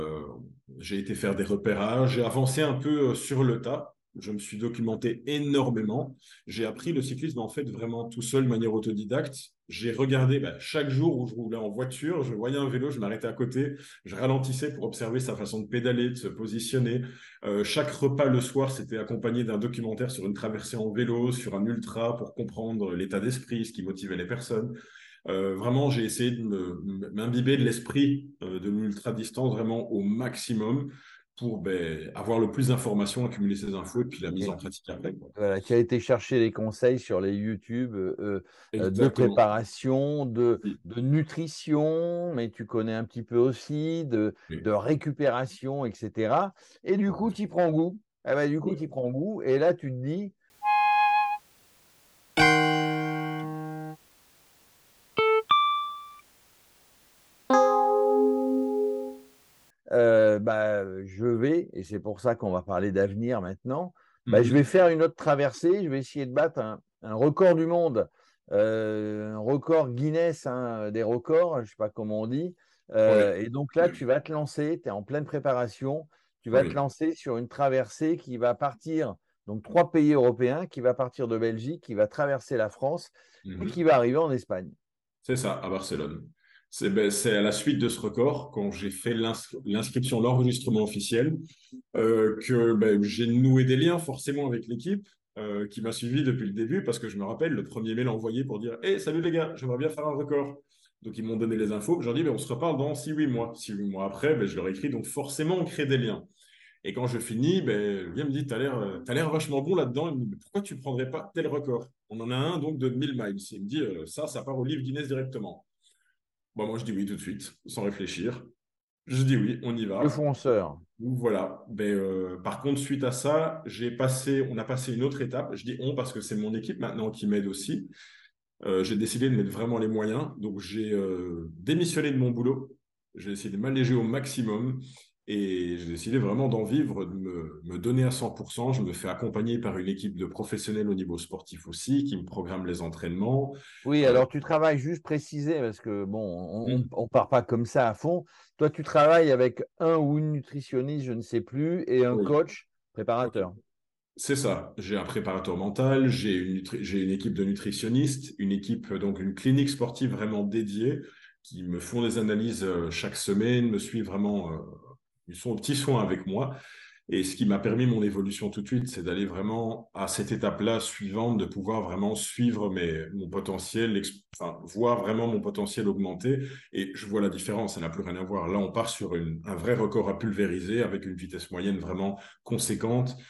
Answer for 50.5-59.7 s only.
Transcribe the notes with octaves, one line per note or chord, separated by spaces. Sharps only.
G#5 C6
D#3 F#5 G5 C6
A4
D6
C4 G#4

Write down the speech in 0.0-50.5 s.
j'ai été faire des repérages, j'ai avancé un peu sur le tas je me suis documenté énormément. J'ai appris le cyclisme en fait vraiment tout seul de manière autodidacte. J'ai regardé bah, chaque jour où je roulais en voiture, je voyais un vélo, je m'arrêtais à côté, je ralentissais pour observer sa façon de pédaler, de se positionner. Euh, chaque repas le soir, c'était accompagné d'un documentaire sur une traversée en vélo, sur un ultra pour comprendre l'état d'esprit, ce qui motivait les personnes. Euh, vraiment, j'ai essayé de m'imbiber de l'esprit euh, de l'ultra distance vraiment au maximum pour ben, avoir le plus d'informations, accumuler ces infos et puis la mise en pratique après. Voilà, qui a été chercher les conseils sur les YouTube euh, euh, de préparation, de, de, nutrition, mais tu connais un petit peu aussi, de, de récupération, etc. Et du coup, tu prends goût. Eh ben, du coup, tu prends goût. Et là, tu te dis,